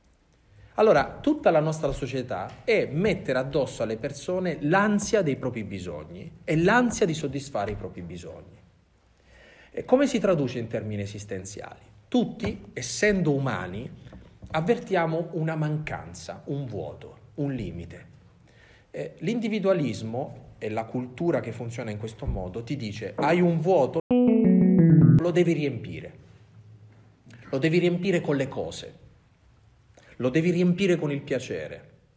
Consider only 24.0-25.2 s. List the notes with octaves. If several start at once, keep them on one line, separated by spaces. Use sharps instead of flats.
B3
A3
F#3
F#3
E3
D3
B2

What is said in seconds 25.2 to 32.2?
lo devi riempire. Lo devi riempire con le cose, lo devi riempire con il piacere,